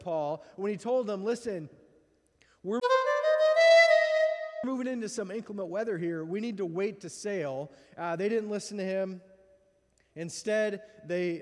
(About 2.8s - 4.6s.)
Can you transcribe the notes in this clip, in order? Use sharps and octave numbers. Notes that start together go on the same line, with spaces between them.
B4
C5
D5
D#5
D#5
E5
D#5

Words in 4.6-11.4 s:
moving into some inclement weather here. We need to wait to sail. Uh, they didn't listen to him. Instead, they